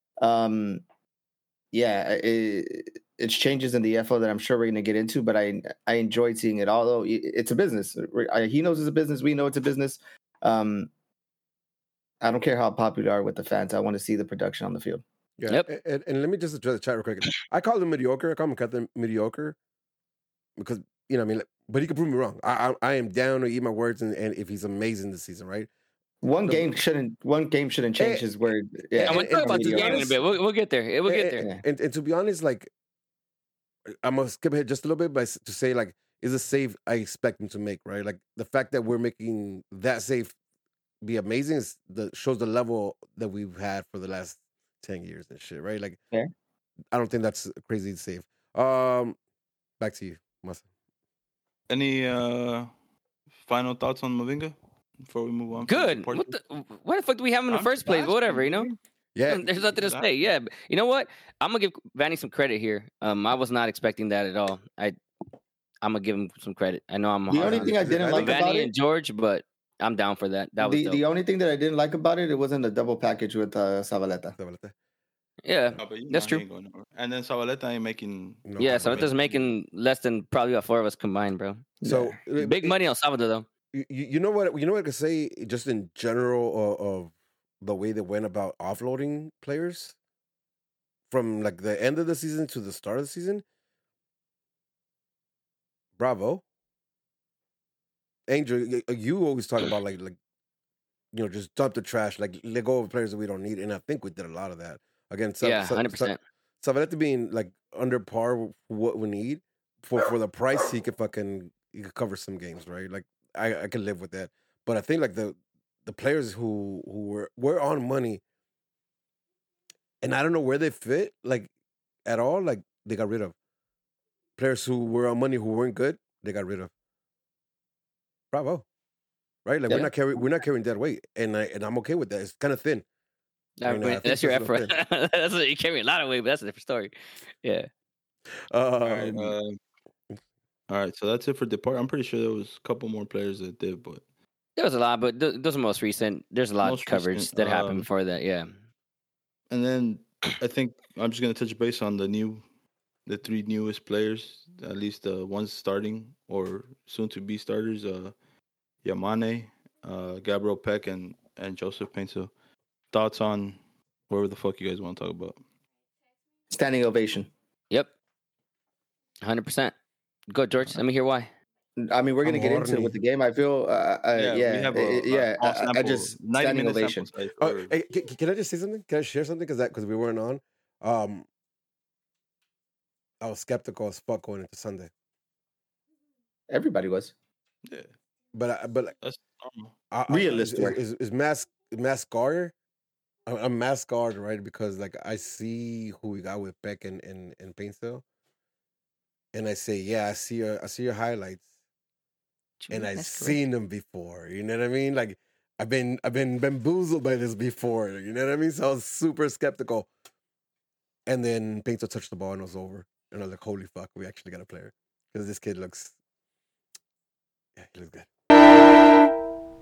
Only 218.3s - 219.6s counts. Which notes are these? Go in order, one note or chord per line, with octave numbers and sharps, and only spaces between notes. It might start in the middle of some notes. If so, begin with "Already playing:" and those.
Already playing: D4 E4 A#4 E5 G5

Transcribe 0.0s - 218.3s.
Um, yeah, it, it's changes in the FO that I'm sure we're going to get into, but I I enjoyed seeing it. Although it's a business, he knows it's a business. We know it's a business. Um, I don't care how popular you are with the fans. I want to see the production on the field. Yeah. Yep. And, and let me just address the chat real quick. I call him mediocre. I call him Captain mediocre because you know what I mean. Like, but he could prove me wrong. I, I I am down to eat my words, and, and if he's amazing this season, right? One No. game shouldn't one game shouldn't change his word. eh, I'm and- gonna talk and about to this be game in a bit. We'll, we'll get there. We'll get there. And, and to be honest, like I'm gonna skip ahead just a little bit, but to say like is a save I expect him to make, right? Like the fact that we're making that save be amazing is the shows the level that we've had for the last ten years and shit, right? Like Fair. I don't think that's a crazy save. Um, back to you, Masa. Any uh final thoughts on Mavinga before we move on? Good. What the, what the fuck do we have him in the I'm first place? asking, Whatever, you know. Yeah, There's nothing to say. Yeah, but you know what? I'm gonna give Vanney some credit here. Um, I was not expecting that at all. I, I'm gonna give him some credit. I know I'm The hard only on thing I didn't like think about Vanney it, and George, but I'm down for that. That was the, dope. the only thing that I didn't like about it, it wasn't a double package with uh, Zavaleta. yeah, No, That's know true. ain't going nowhere. And then Zavaleta ain't making. No yeah. problem. So it does making less than probably about four of us combined, bro. So Big money on Salvador though. You, you know what? You know what I could say just in general of, of the way they went about offloading players from like the end of the season to the start of the season. Bravo, Angel. You always talk about like like you know just dump the trash, like let go of players that we don't need, and I think we did a lot of that. Again, Sa- yeah, hundred percent. Zavaleta being like under par what we need for for the price he could fucking he could cover some games, right? Like I I could live with that. But I think like the the players who who were were on money and I don't know where they fit like at all, like they got rid of. Players who were on money who weren't good, they got rid of. Bravo. Right? Like Yeah. we're not carrying we're not carrying that weight. And I and I'm okay with that. It's kind of thin. I I know, I that's your that's effort. what that's what you carry a lot of weight, but that's a different story. Yeah. Um, All right, uh, all right, so that's it for depart. I'm pretty sure there was a couple more players that did, but There was a lot, but th- those are most recent. There's a lot Most of coverage recent, that happened um, before that. Yeah. and then I think I'm just gonna touch base on the new, the three newest players, at least the ones starting or soon to be starters. Uh, Yamane, uh, Gabriel Pec, and and Joseph Paintsil. Thoughts on whatever the fuck you guys want to talk about? Standing ovation. Yep. Hundred percent. Go, George. Let me hear why. I mean, we're gonna I'm get into it with the game. I feel, uh, uh, yeah, a- uh, yeah. a I- I, sample- just 90 standing ovation. Oh, hey, can, can I just say something? Can I share something? Because that because we weren't on. Um, I was skeptical as fuck going into Sunday, Everybody was. yeah, but I, but like, that's normal. I, I- Realistic. is, is, is mask mascar. I'm, I'm mascard right because like I see who we got with Pec and and and Paintsil, and I say, yeah, I see your I see your highlights, and I've That's seen them before. You know what I mean? Like I've been I've been bamboozled by this before. You know what I mean? So I was super skeptical. And then Pinto touched the ball and it was over. And I was like, holy fuck, we actually got a player. Because this kid looks Yeah, he looks good.